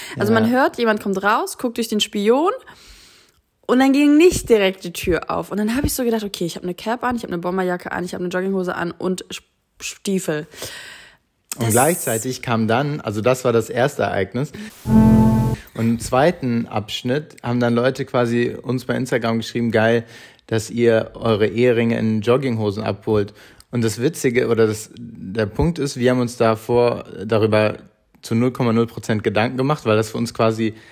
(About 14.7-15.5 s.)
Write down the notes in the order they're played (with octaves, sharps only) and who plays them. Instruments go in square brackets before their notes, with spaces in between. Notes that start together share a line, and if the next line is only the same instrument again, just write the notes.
[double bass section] F1 A#2 A3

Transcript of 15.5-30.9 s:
und im zweiten Abschnitt haben dann Leute quasi uns bei Instagram geschrieben, geil, dass ihr eure Eheringe in Jogginghosen abholt. Und das Witzige oder das, der Punkt ist, wir haben uns davor darüber zu 0,0 Prozent Gedanken gemacht, weil das für uns quasi